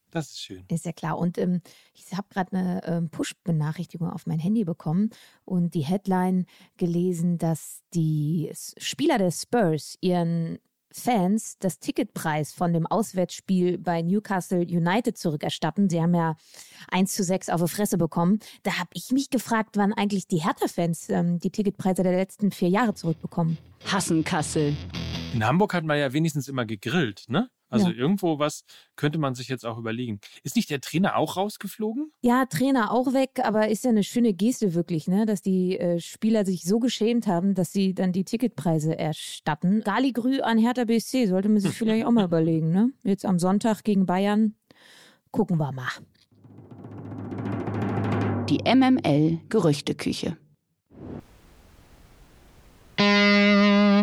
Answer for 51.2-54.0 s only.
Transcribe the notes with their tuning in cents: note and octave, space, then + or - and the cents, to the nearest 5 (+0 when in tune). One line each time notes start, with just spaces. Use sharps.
G#3 -35